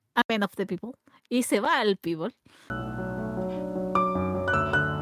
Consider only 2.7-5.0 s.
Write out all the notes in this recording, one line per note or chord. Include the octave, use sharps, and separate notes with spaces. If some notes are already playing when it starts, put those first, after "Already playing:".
Already playing: B1 F#3 A3 E6 F#6
A2
F#3
A3
F#3
D4
F#3
F#3 D6
F#2
F#3
F#6
D2 E6
D3 F#6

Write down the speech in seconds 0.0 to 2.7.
a man of the people y se va al people.